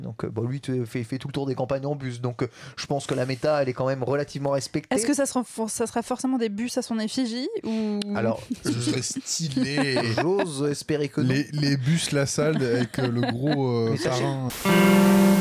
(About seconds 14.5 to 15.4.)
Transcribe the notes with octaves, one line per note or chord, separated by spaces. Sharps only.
F3 G3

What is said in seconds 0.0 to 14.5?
Donc, euh, bon, lui fait, fait tout le tour des campagnes en bus. Donc, euh, je pense que la méta, elle est quand même relativement respectée. Est-ce que ça sera, for- ça sera forcément des bus à son effigie ou? Alors, Ce serait stylé. j'ose espérer que non. les, les bus La Salle avec euh, le gros euh, Mais parrain.